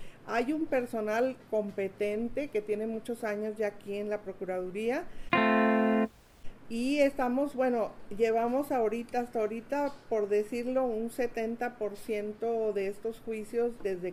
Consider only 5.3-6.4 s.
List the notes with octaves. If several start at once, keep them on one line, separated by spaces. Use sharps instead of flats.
A3 C4 F4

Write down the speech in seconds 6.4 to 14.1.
y estamos, bueno, llevamos ahorita, hasta ahorita, por decirlo, un 70% de estos juicios desde